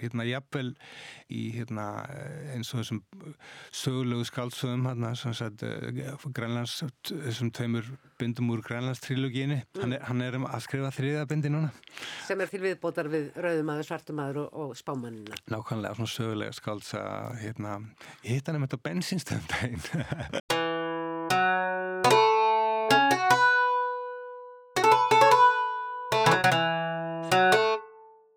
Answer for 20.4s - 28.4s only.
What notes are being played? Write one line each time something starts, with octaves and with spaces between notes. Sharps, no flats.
E3
F#3
B3
A3
C#4
F#4
B4
F#4
A4
B4
A4
C#5
B4
A3
E3
F#3
F#3
E3
F#3
A3